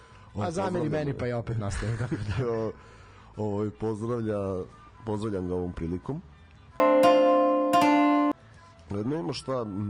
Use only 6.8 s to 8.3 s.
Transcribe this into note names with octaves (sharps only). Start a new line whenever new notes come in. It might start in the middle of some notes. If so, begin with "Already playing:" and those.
Already playing: A3 C4 D4
F4
F4
D4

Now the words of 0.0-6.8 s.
on A zameri meni pa ja opet nastavim tako da. ovaj, pozdravlja, pozdravljam ga ovom prilikom.